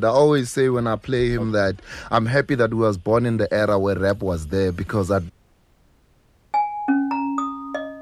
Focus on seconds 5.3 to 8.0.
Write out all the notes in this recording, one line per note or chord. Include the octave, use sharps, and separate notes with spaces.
G#5
C#4
A#5
D#6
D#5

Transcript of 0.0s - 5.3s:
I always say when I play him that I'm happy that he was born in the era where rap was there because I,